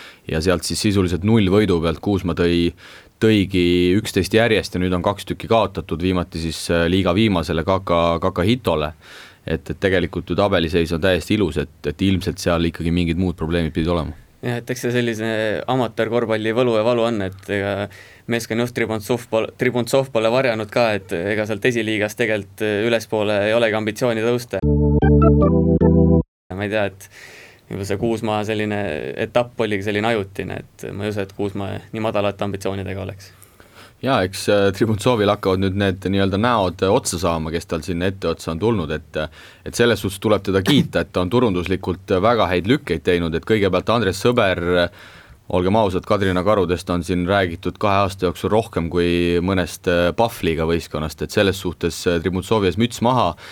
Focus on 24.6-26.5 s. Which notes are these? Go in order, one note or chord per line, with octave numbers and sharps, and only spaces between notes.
D2 D3 A3
D2 D3 A3 G4 G5
E4 E5
E2 E3 G3 B3 D4 D5
E2 E3 G3 B3 A4